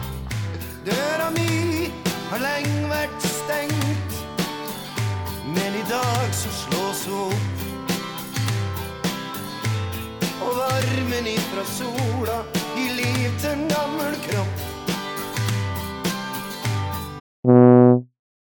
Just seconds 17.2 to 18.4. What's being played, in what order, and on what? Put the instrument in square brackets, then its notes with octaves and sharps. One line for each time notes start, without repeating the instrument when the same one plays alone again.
[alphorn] B2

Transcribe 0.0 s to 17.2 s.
Døra mi har lenge vært stengt, dag som slås opp. Og varmen ifra sola gir liv til en gammel kropp.